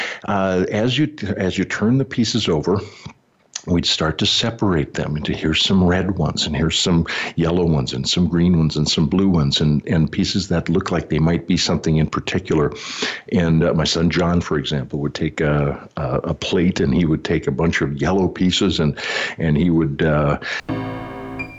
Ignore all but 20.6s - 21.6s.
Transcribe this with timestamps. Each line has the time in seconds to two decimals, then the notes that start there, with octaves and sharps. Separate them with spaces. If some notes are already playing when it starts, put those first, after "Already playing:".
20.69 A1 C3
21.39 D7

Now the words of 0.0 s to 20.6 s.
uh, as you as you turn the pieces over, we'd start to separate them into here's some red ones and here's some yellow ones and some green ones and some blue ones and, and pieces that look like they might be something in particular. And uh, my son John, for example, would take a, a, a, plate and he would take a bunch of yellow pieces and and he would uh,